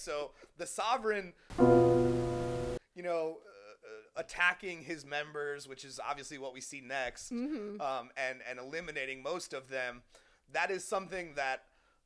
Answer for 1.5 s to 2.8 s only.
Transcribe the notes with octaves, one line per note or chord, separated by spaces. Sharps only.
B2 B3 F4